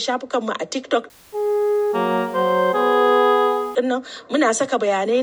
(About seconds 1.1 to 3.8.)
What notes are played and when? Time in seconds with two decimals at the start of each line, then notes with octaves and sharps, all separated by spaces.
1.35 G#4
1.94 F#3 A#3
2.34 F#3 C5
2.74 B3 G#4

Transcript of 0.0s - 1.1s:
shafukan mu a TikTok